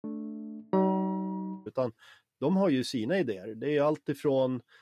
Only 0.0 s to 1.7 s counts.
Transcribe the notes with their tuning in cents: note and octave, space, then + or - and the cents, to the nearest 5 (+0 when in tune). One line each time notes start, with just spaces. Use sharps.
A3 +0 D4 +0
F#3 +45 D#4 +0 A#5 +40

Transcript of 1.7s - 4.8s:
Utan de har ju sina idéer. Det är allt ifrån